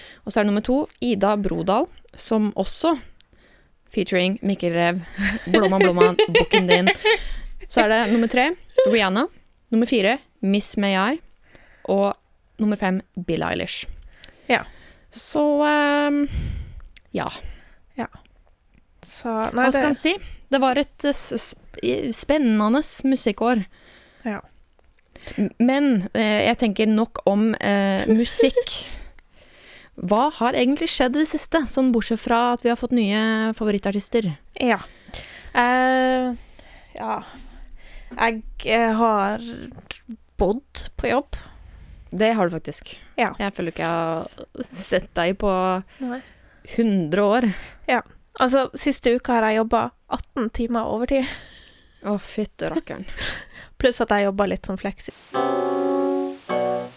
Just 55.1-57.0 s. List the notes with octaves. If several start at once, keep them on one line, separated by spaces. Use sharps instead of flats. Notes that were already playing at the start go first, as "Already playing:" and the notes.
C3 B3 C#4 F#4
B1 B2 F#4 D5 C#6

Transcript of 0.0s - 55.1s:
Og så er det nummer to, Ida Brodal, som også featuring Mikkel Rev, Blomman Blomman, Bukken din. Så er det nummer tre, Rihanna. Nummer fire, Miss May I. Og nummer fem, Bill Eilish. Ja. Så um, ja. Så nei, Hva skal en det, si? Det var et eh, sp- spennende musikkår. Ja. Men eh, jeg tenker nok om eh, musikk. Hva har egentlig skjedd i det siste, sånn bortsett fra at vi har fått nye favorittartister? Ja. Uh, ja. Jeg eh, har bodd på jobb. Det har du faktisk. Ja. Jeg føler ikke jeg har sett deg på Nei. 100 år. Ja. Altså, siste uka har jeg jobba 18 timer overtid. Å, fytte rakkeren. Pluss at jeg jobba litt sånn fleks